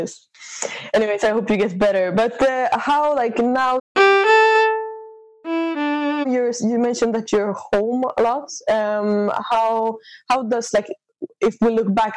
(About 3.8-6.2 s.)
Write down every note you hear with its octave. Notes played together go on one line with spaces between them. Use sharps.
G4
A4
E4
D4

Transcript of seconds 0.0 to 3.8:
is. Anyways, I hope you get better. But uh, how, like now,